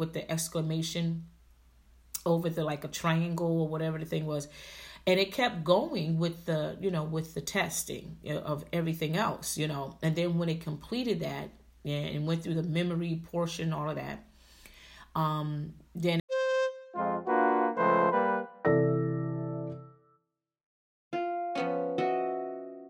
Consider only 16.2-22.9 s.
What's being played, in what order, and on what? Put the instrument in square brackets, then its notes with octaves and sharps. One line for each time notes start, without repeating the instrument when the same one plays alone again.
[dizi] C5
[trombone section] F2 G#3 F4
A#3 D4 F4 F#4 B4
C#2 F3 A3 B4 C5
G3 A#3 B4
[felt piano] C3 E3 A4 D5 E6 A#6
[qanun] F4
[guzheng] F3 B3 C#4
[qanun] F#4 D#5 E5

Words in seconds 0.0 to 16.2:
with the exclamation over the like a triangle or whatever the thing was and it kept going with the you know with the testing of everything else you know. And then when it completed that and went through the memory portion all of that um then